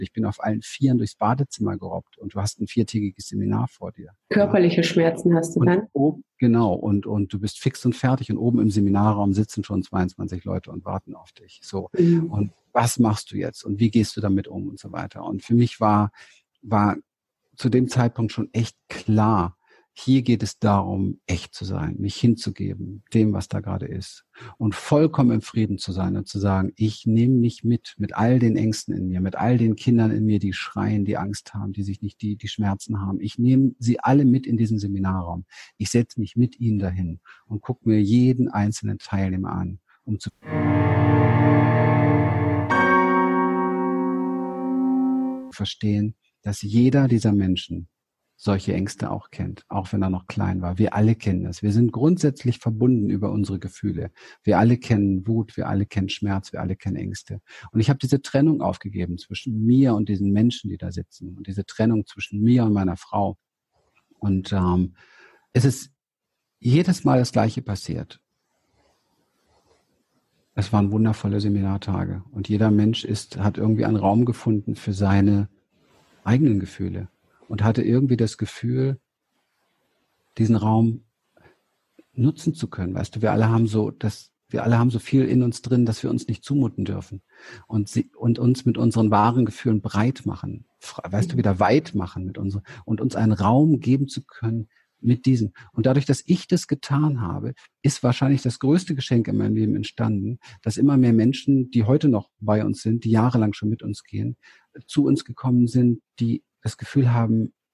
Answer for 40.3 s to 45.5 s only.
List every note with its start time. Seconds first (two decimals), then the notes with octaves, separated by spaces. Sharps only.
40.45 G2 A#2 D3 D#3
42.70 F#3 B3 C4 F#4 A#5 C#6 G6